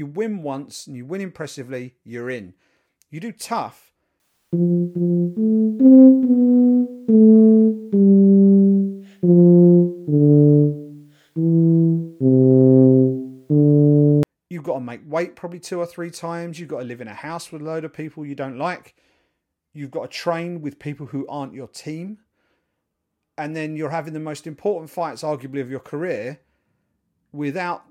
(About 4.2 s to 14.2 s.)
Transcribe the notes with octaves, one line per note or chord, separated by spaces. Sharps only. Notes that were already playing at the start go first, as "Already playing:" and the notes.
F3
F3
A3
C4
B3
A3
G3
F3
D3
E3
C3
D3